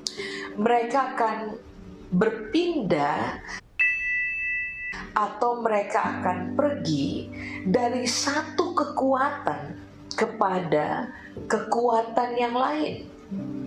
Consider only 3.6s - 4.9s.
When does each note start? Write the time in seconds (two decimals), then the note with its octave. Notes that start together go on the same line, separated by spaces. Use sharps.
3.80 B6 E7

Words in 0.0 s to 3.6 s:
Mereka akan berpindah